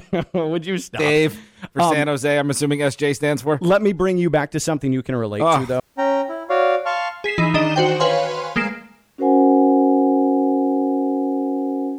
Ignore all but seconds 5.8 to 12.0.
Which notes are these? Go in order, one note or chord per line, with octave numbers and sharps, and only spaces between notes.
C#4 G5 A#5
E4
F#4 C#5 D5 F5
F5 A5 C6 C#6 F6
G#4 B6 C7 E7
E3 D#4
D#3 D4 D#5 E7 G7
F#4 C5 G5
B4 C#5 F5 G#5 C6
G#3 A#3 C7 D7 E7
C#4 F#4 A#4 C5 F#5 G#5